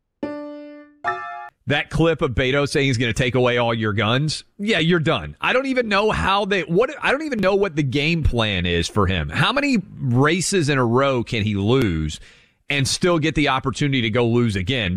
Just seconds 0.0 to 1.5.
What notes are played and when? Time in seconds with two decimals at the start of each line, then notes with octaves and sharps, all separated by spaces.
0.23 D4
1.04 F5 G#5 D6 E6 A6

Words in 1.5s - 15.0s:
that clip of Beto saying he's going to take away all your guns. Yeah, you're done. I don't even know how they what I don't even know what the game plan is for him. How many races in a row can he lose and still get the opportunity to go lose again?